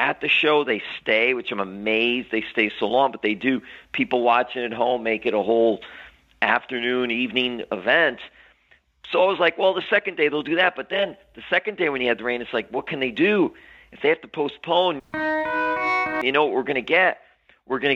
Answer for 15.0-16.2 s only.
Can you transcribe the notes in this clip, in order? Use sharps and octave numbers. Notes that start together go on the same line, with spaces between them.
D#4
B4
F#4
D#4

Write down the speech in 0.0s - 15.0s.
at the show, they stay, which I'm amazed they stay so long. But they do. People watching at home make it a whole afternoon, evening event. So I was like, well, the second day they'll do that. But then the second day when you had the rain, it's like, what can they do? If they have to postpone,